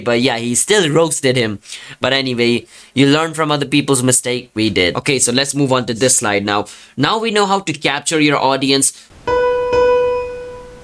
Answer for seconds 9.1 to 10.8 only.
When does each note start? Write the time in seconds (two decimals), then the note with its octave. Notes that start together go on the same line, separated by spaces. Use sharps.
9.27 B4
9.73 B4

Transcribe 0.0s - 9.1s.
But yeah, he still roasted him. But anyway, you learn from other people's mistake. We did. Okay, so let's move on to this slide now. Now we know how to capture your audience.